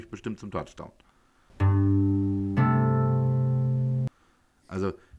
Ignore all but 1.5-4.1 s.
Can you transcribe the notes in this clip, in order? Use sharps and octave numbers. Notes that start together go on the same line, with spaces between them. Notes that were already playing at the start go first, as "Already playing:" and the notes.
G2
C3 A3